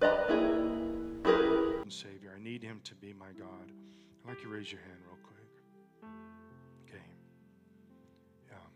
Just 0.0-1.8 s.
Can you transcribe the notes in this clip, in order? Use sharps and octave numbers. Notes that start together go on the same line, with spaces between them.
B4 D5 D#5 A#5 B5
A#3 E4 G#4
E4 G4 G#4 A#4 B4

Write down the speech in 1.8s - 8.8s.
and Savior. I need Him to be my God. I'd like you to raise your hand real quick. Okay. Yeah,